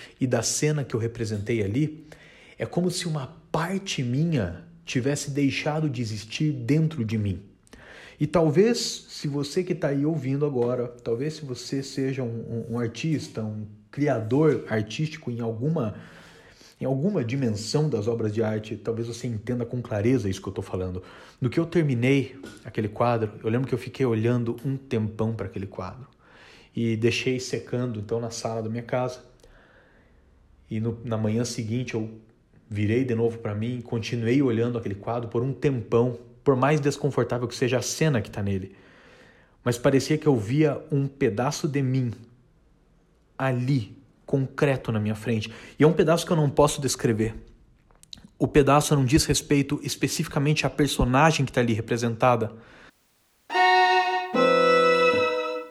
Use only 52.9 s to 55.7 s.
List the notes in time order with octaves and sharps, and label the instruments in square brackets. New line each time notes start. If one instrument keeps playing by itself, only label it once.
[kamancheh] F#4 A#5
[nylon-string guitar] F3 C4 D#4 [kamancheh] B4 E6
[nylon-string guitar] D#4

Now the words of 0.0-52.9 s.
e da cena que eu representei ali, é como se uma parte minha tivesse deixado de existir dentro de mim. E talvez, se você que está aí ouvindo agora, talvez se você seja um, um, um, artista, um criador artístico em alguma, em alguma dimensão das obras de arte, talvez você entenda com clareza isso que eu estou falando. No que eu terminei aquele quadro, eu lembro que eu fiquei olhando um tempão para aquele quadro e deixei secando então na sala da minha casa. E no, na manhã seguinte eu virei de novo para mim, continuei olhando aquele quadro por um tempão, por mais desconfortável que seja a cena que está nele. Mas parecia que eu via um pedaço de mim ali, concreto na minha frente. E é um pedaço que eu não posso descrever. O pedaço não diz respeito especificamente à personagem que está ali representada